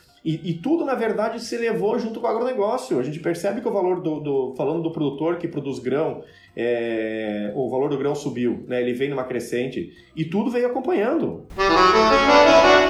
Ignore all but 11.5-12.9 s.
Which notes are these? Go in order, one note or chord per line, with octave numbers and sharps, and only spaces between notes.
G3
E3
F#3
A3
C#4
B3 D4
C#4 E4
D4 F#4